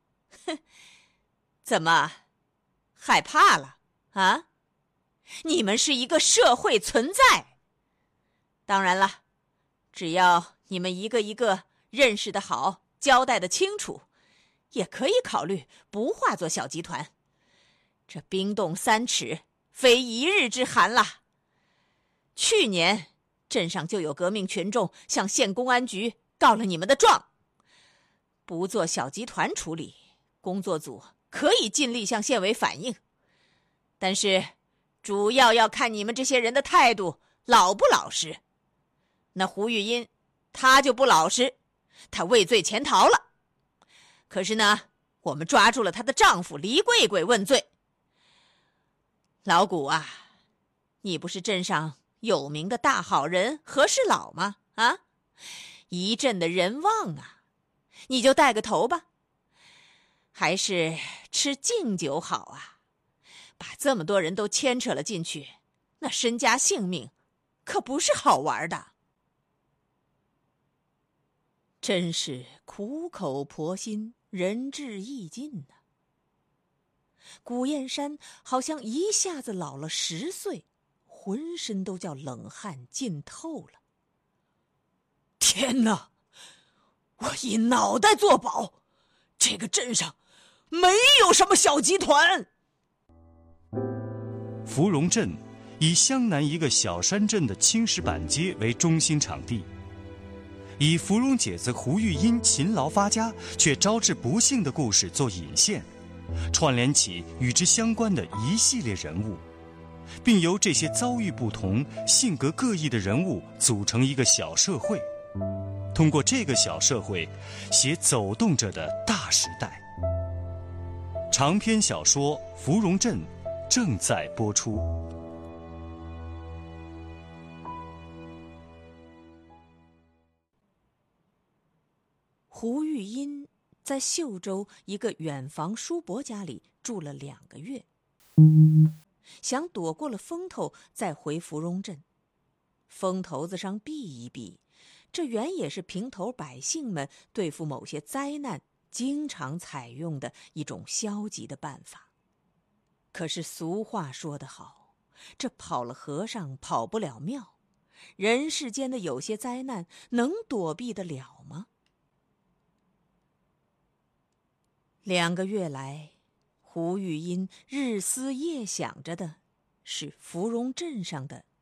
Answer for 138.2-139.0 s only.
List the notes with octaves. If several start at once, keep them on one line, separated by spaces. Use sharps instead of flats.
D#3